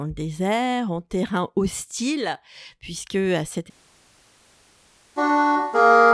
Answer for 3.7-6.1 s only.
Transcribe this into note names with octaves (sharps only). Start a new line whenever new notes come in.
D4 F#4
A#3 G#4 A#4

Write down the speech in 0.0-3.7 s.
le désert, en terrain hostile, puisque à cette